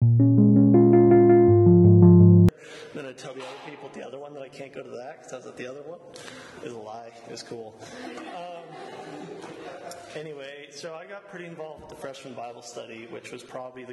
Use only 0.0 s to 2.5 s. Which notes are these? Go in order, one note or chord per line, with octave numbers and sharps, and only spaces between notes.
A#2
C#4
G#3
C#4
F4
F4
F4
F4
G#2
F3
G#2
F3
G#2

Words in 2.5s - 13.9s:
And then I tell the other people at the other one that I can't go to that because I was at the other one. It was a lie. It was cool. Um, anyway, so I got pretty involved with the freshman Bible study, which was probably the